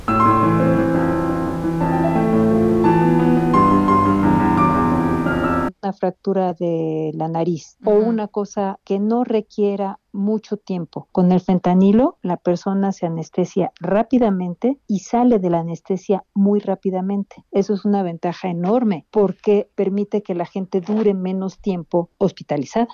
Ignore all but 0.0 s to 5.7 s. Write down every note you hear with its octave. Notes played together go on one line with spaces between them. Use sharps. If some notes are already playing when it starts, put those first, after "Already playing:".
A2 E6
C6
A2
C6
E3
C4
E3
F2
F2
F2
E3
E3
F2 A5
G5
E3
E5
A3 G5
A2
F3
F3
E3 A5
B3
B3
B3
G2 C6
G2
G2 C6
G2
E2
E2
E2 D6
E2
F2
C3
F2 F6
F2 E6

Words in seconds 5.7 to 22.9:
una fractura de la nariz o una cosa que no requiera mucho tiempo. Con el fentanilo, la persona se anestesia rápidamente y sale de la anestesia muy rápidamente. Eso es una ventaja enorme porque permite que la gente dure menos tiempo hospitalizada.